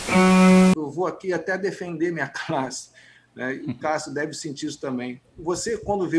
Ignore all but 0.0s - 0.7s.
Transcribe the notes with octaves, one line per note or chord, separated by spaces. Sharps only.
F#3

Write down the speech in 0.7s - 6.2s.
eu vou aqui até defender minha classe né? O Cássio deve sentir isso também. Você, quando vê